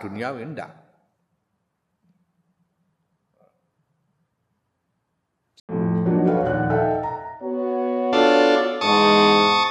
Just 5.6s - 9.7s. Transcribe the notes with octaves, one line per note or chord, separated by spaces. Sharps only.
F2 A2
F3 F#3 A#3 D4 D#4 F#4
F#4 A4 B4 C#5 F5
A#1 D#2 F#5 F#6
D#4 A4 E5 F5 G5
A#5
B3 F#4 C#5
D4 F4 A4
E2 G#2 G#3 A5 C#6 D#6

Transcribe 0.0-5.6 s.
duniawi, enggak.